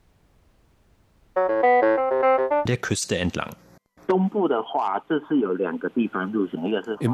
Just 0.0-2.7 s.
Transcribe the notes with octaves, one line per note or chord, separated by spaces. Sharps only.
F#3
A2
B3
A2
C4
C3
C4
C3
D4